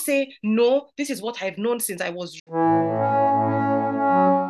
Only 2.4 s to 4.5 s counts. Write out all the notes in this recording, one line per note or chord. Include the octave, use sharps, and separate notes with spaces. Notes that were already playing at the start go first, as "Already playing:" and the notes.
E3
A2
A2
C#4
A2
A2
C#4
A2
C#4
C#4
F#3